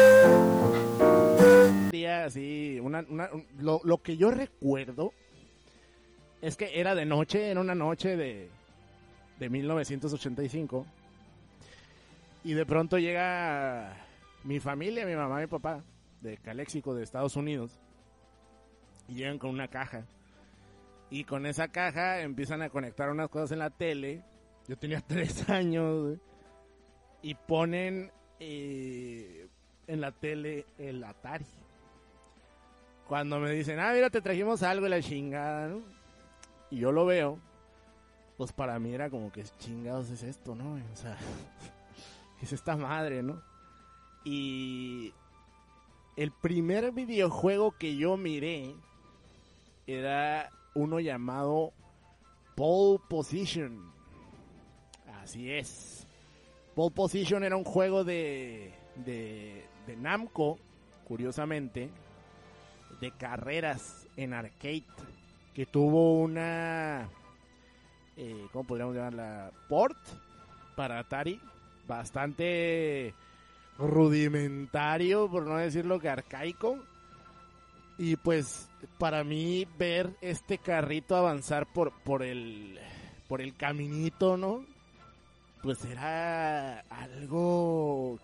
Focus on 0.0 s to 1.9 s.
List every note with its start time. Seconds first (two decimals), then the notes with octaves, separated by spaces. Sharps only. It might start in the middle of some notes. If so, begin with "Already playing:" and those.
Already playing: G#2 C5
0.22 F3 A3 C4
0.61 A#2
0.99 F3 A#3 D#4 F#4
1.39 G2 B4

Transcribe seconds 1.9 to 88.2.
día así, una, lo, que yo recuerdo es que era de noche, era una noche de, de 1985. Y de pronto llega mi familia, mi mamá y mi papá, de Caléxico, de Estados Unidos. y llegan con una caja. Y con esa caja empiezan a conectar unas cosas en la tele. Yo tenía tres años. Y ponen eh, en la tele el Atari. Cuando me dicen, ah, mira, te trajimos algo de la chingada, ¿no? Y yo lo veo. Pues para mí era como que chingados es esto, ¿no? O sea, ¿qué es esta madre, no? Y el primer videojuego que yo miré era uno llamado Pole Position. Así es. Pole Position era un juego de, de, Namco, curiosamente, de carreras en arcade, que tuvo una, eh, ¿cómo podríamos llamarla? Port para Atari, bastante rudimentario, por no decirlo que arcaico. Y pues para mí ver este carrito avanzar por, por el por el caminito, ¿no? Pues era algo